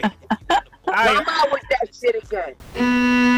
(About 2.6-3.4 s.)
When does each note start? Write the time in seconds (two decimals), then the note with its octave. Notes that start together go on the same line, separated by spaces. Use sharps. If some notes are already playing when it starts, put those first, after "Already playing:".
2.76 B3